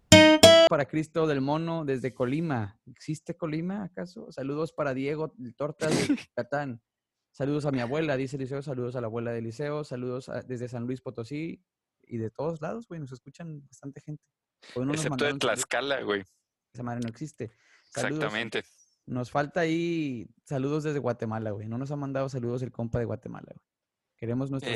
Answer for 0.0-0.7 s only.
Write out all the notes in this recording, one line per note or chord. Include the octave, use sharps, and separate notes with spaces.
D#4 D#5
E4 E5